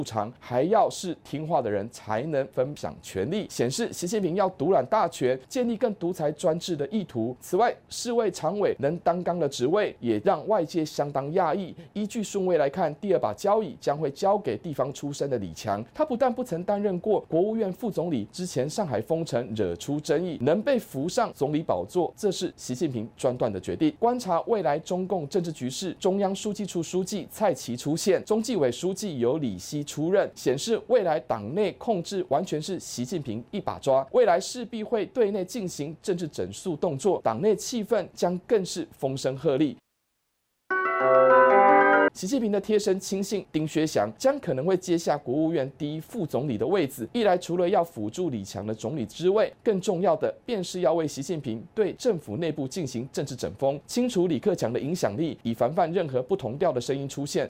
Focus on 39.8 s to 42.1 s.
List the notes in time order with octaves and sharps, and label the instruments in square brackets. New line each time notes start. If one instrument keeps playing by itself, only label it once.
[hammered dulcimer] F#4
E5
C3
E5
B3
G3
D3
G5
A#4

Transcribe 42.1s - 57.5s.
习近平的贴身亲信丁薛祥将可能会接下国务院第一副总理的位子，一来除了要辅助李强的总理之位，更重要的便是要为习近平对政府内部进行政治整风，清除李克强的影响力，以防范任何不同调的声音出现。